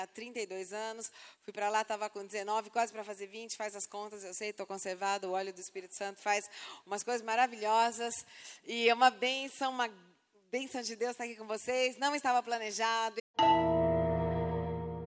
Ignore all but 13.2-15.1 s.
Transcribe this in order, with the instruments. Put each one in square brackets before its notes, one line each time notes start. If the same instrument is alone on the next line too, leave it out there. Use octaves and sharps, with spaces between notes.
[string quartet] E2 A#2 A#3 [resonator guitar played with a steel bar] E4 E5 [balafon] A5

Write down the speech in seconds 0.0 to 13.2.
há 32 anos. Fui para lá, estava com 19, quase para fazer 20. Faz as contas, eu sei, estou conservado. O óleo do Espírito Santo faz umas coisas maravilhosas. E é uma bênção, uma bênção de Deus estar aqui com vocês. Não estava planejado,